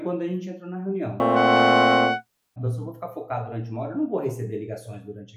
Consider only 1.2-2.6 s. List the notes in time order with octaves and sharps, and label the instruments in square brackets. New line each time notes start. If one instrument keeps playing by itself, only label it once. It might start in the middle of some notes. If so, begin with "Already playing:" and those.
Already playing: [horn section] A#2 A3 C4
F#5